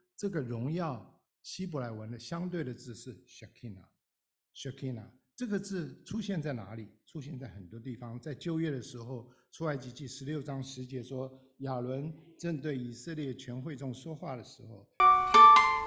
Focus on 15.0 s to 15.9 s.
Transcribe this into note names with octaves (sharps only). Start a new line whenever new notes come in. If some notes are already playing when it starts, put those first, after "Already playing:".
Already playing: F#4 D6
A4 D6
C6